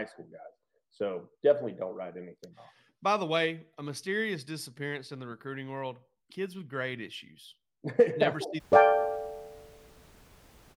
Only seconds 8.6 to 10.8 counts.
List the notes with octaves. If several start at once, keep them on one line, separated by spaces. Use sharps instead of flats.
A4 D5 F5 G5 A5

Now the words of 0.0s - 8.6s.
school guys. So definitely don't write anything off. By the way, a mysterious disappearance in the recruiting world. Kids with grade issues. Never see